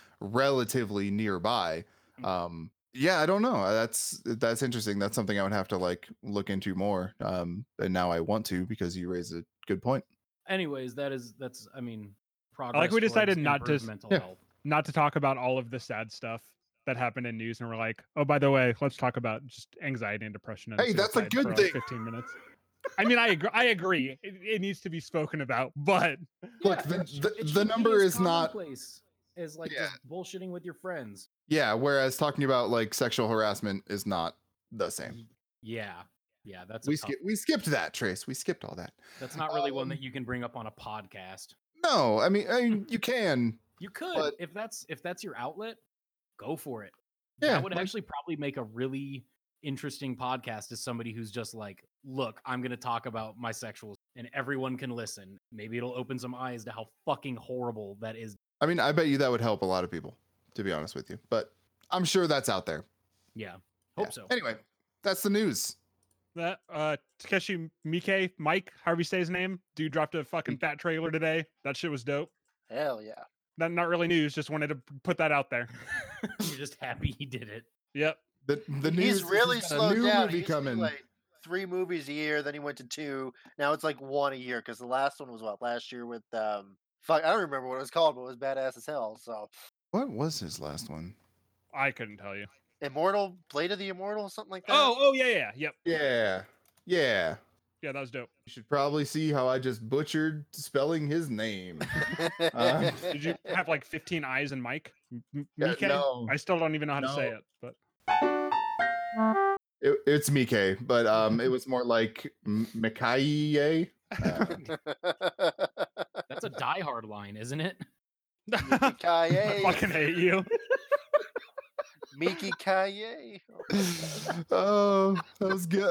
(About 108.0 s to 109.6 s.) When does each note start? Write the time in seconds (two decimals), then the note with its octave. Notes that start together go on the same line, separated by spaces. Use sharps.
108.08 F#5 G#5 A5
108.21 D4 F#4
108.51 A5 A#5
108.79 F5 G6 A#6
109.15 A3
109.34 G4